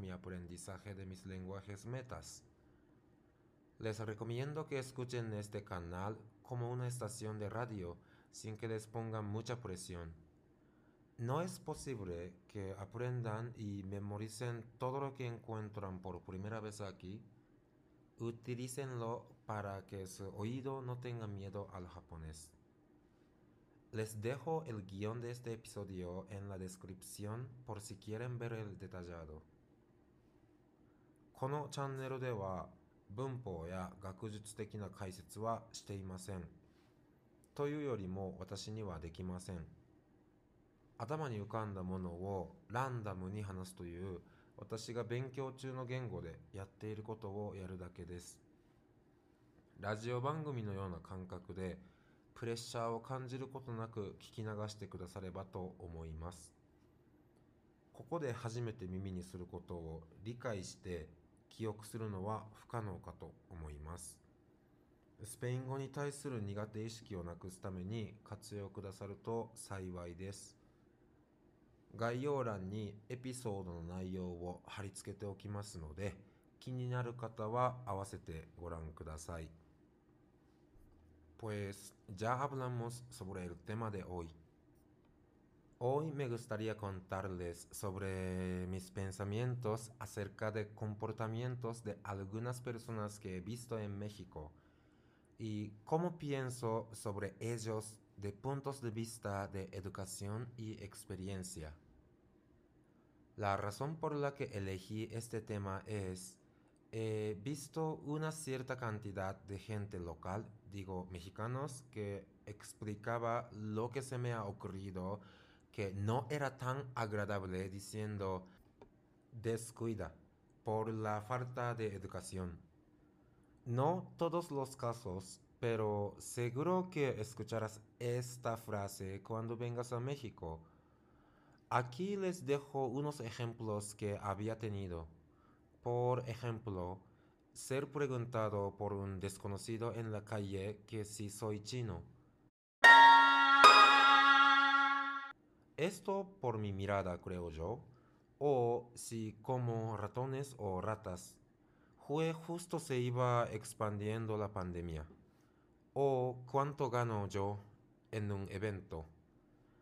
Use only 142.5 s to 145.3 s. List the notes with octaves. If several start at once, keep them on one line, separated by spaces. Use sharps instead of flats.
C#4 A#5
D#6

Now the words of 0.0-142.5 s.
mi aprendizaje de mis lenguajes metas. Les recomiendo que escuchen este canal como una estación de radio sin que les pongan mucha presión. No es posible que aprendan y memoricen todo lo que encuentran por primera vez aquí utilícenlo para que su oído no tenga miedo al japonés. Les dejo el guión de este episodio en la descripción por si quieren ver el detallado. このチャンネルでは文法や学術的な解説はしていません。というよりも私にはできません。頭に浮かんだものをランダムに話すという私が勉強中の言語でやっていることをやるだけです。ラジオ番組のような感覚でプレッシャーを感じることなく聞き流してくださればと思います。ここで初めて耳にすることを理解して記憶するのは不可能かと思います。スペイン語に対する苦手意識をなくすために活用くださると幸いです。概要欄にエピソードの内容を貼り付けておきますので、気になる方は合わせてご覧ください。Pues ya hablamos sobre el tema de hoy. Hoy me gustaría contarles sobre mis pensamientos acerca de comportamientos de algunas personas que he visto en México y cómo pienso sobre ellos de puntos de vista de educación y experiencia. La razón por la que elegí este tema es, he visto una cierta cantidad de gente local, digo mexicanos, que explicaba lo que se me ha ocurrido que no era tan agradable diciendo descuida por la falta de educación. No todos los casos, pero seguro que escucharás esta frase cuando vengas a México Aquí les dejo unos ejemplos que había tenido. Por ejemplo, ser preguntado por un desconocido en la calle que si soy chino.